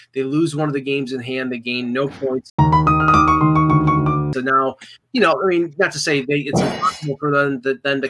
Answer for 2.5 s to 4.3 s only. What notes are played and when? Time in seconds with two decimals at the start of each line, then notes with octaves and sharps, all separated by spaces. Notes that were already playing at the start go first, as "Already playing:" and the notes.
2.58 D#2 A#5
2.72 B5
2.86 D#3 D#6
3.00 F6
3.08 D#6
3.14 D#2 D6
3.28 C#6
3.41 D#3 C6
3.55 C#6
3.69 D2 C#6
3.87 C#6
3.97 D2
4.06 D6